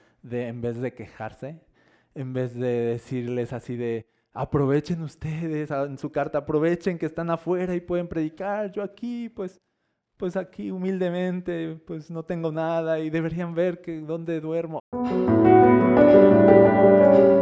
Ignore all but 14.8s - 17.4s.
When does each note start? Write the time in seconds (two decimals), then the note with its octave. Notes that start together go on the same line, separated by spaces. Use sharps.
14.93 B3
15.10 F#3
15.28 A2
15.45 F#4
15.62 B3
15.80 F#3
15.97 D4
16.14 G3
16.31 A2
16.48 G4
16.66 D4
16.83 G3
17.00 C#4
17.18 G3